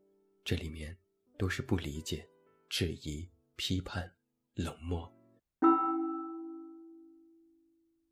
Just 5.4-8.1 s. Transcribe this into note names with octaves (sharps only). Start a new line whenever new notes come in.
C#4 E4 G5 B5 E6